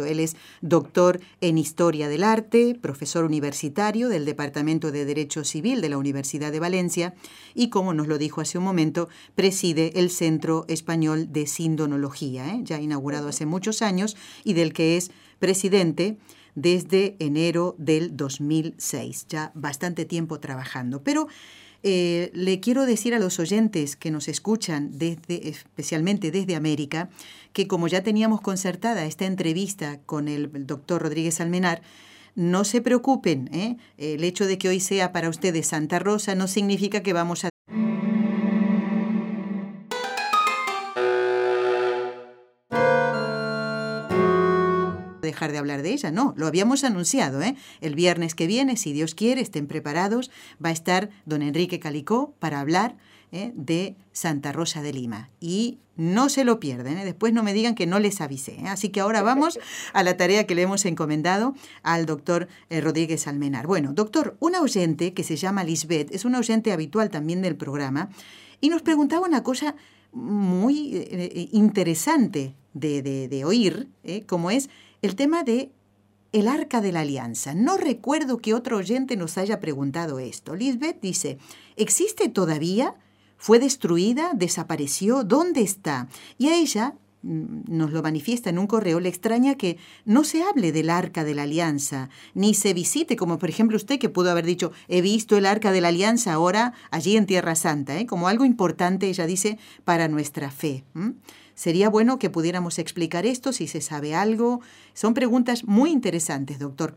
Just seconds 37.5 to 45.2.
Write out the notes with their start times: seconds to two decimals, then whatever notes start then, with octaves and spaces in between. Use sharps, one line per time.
37.71 E3 F#3 G3 A3
39.91 B4
40.04 G5
40.17 G#5
40.33 D#6
40.47 C5
40.67 G4
40.96 B2
42.72 D3 A#3 B4 C5
43.13 A3 F6
44.09 F#2 F3 G#3 F#4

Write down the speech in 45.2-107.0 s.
dejar de hablar de ella, no, lo habíamos anunciado. ¿eh? El viernes que viene, si Dios quiere, estén preparados, va a estar don Enrique Calicó para hablar ¿eh? de Santa Rosa de Lima. Y no se lo pierden, ¿eh? después no me digan que no les avisé. ¿eh? Así que ahora vamos a la tarea que le hemos encomendado al doctor Rodríguez Almenar. Bueno, doctor, una oyente que se llama Lisbeth, es una oyente habitual también del programa, y nos preguntaba una cosa muy interesante de, de, oír, como es el tema de el arca de la alianza. No recuerdo que otro oyente nos haya preguntado esto. Lisbeth dice, ¿existe todavía? ¿Fue destruida? ¿Desapareció? ¿Dónde está? Y a ella nos lo manifiesta en un correo, le extraña que no se hable del arca de la alianza, ni se visite, como por ejemplo usted que pudo haber dicho, he visto el arca de la alianza ahora allí en Tierra Santa, ¿eh? como algo importante, ella dice, para nuestra fe. ¿Mm? Sería bueno que pudiéramos explicar esto, si se sabe algo. Son preguntas muy interesantes, doctor.